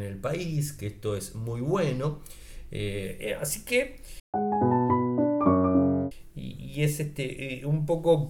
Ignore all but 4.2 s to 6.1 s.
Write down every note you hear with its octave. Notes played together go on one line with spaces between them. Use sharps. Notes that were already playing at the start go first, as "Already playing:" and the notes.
G#3 F#5
G#5
B2
A5
B2 B5
D4
D6
F#2 C#6
D6
C#3